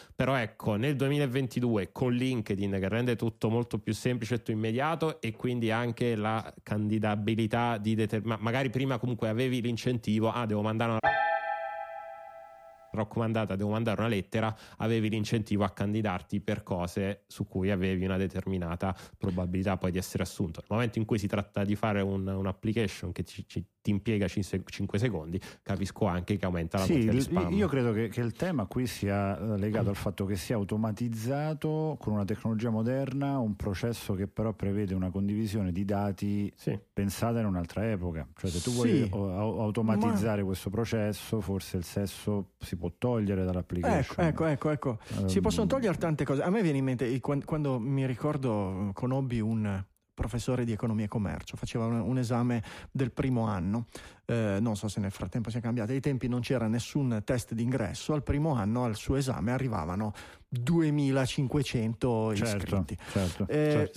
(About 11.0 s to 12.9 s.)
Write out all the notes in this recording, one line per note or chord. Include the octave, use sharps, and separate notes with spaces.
E5 G5 G#5 G6 A6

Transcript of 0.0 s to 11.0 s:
Però ecco, nel 2022 con LinkedIn che rende tutto molto più semplice e immediato e quindi anche la candidabilità di determinare, magari prima comunque avevi l'incentivo, ah devo mandare una